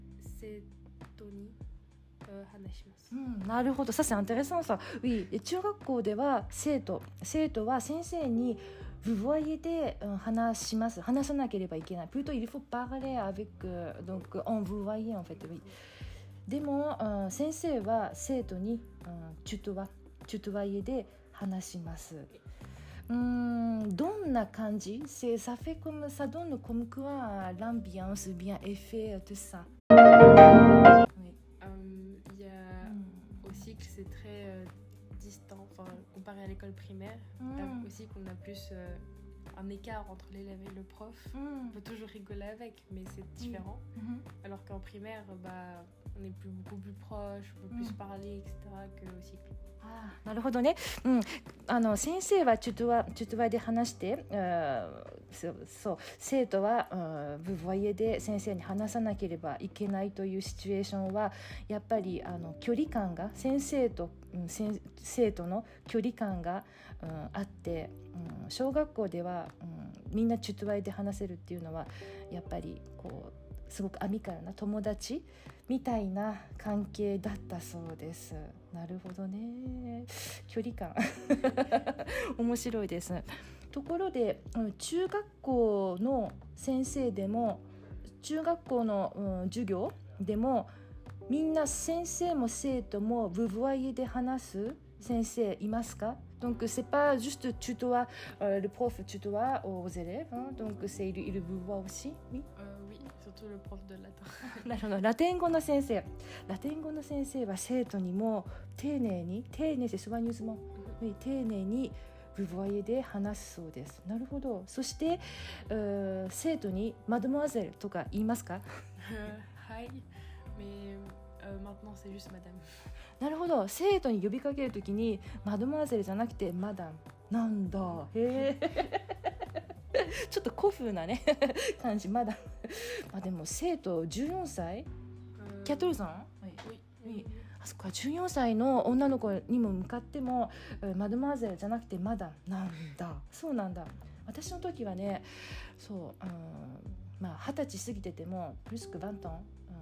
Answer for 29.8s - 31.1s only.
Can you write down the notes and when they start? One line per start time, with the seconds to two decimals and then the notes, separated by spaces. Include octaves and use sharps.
29.90 A#3 D#5
29.97 F5
30.05 D#5
30.12 F5
30.20 F1 A#4 D#5
30.37 D#5 G5
30.53 A#3
30.85 A#3 C5 F5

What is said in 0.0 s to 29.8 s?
生徒に？うん話します。う。ん、なるほど。ça c'est intéressant ça. Oui, え中学校では生徒、生徒は先生に vous voyez で、うん話します。話さなければいけない。plutôt il faut parler avec euh, donc on vous voyez en fait. Oui. でも、うん先生は生徒に、うん、チュトワ、チュトワイエで話します。うん、どんな感じ C'est- Ça fait comme ça donne comme quoi l'ambiance bien effet tout ça.